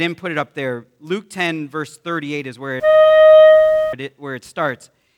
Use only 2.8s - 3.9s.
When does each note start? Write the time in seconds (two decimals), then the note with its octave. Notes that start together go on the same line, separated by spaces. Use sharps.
2.83 D#5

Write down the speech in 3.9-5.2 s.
it, where it starts.